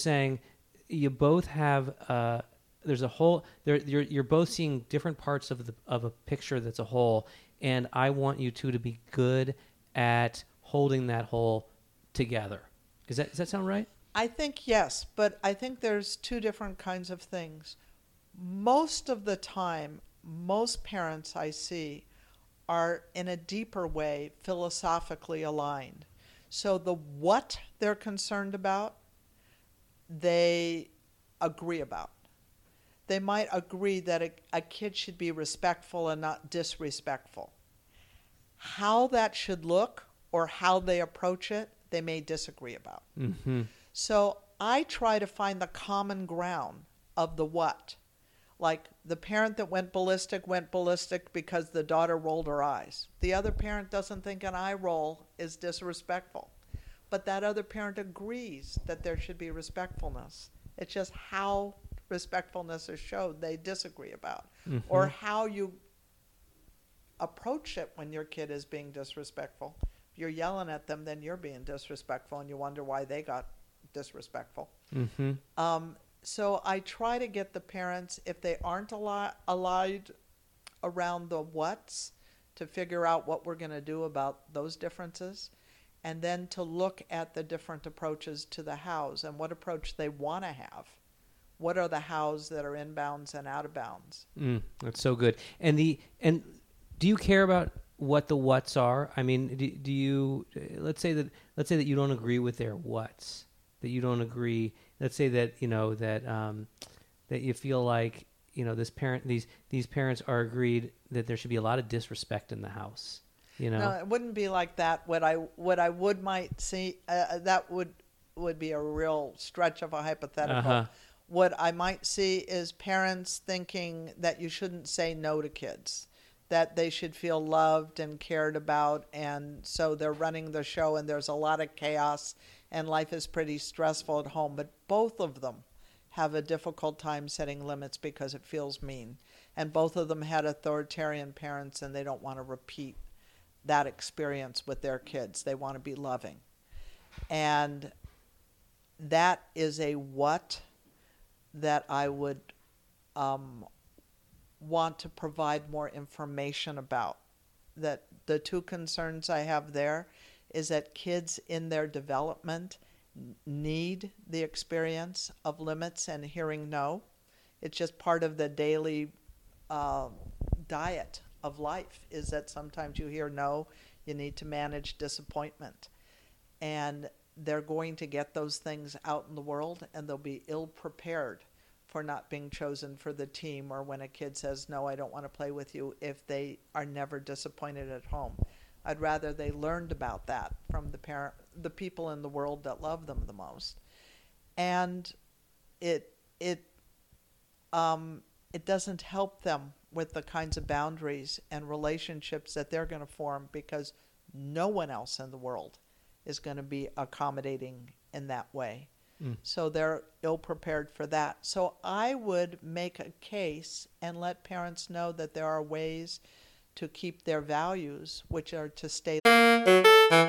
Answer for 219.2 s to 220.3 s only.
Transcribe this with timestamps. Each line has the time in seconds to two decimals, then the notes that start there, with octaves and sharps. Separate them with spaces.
219.25 A#3
219.66 F#3
219.84 A4
220.12 E3